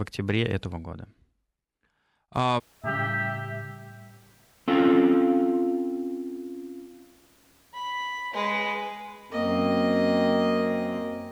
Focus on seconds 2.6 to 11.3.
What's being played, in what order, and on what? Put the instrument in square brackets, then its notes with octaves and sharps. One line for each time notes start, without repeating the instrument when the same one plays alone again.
[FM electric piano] A2 C#3 G3 [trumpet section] G4 E5
[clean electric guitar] C4 C#4 F4 A4 F5 G5
[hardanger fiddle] B5
G#3 B4
[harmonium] F#2 C4 [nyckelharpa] A#3 D#5